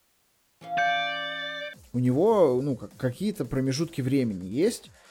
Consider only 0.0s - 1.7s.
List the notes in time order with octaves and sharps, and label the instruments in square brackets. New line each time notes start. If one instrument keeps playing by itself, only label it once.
[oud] E3 C#4 F5
[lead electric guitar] D5 [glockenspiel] G6 C#7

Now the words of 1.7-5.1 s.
у него, ну, как, какие-то промежутки времени есть,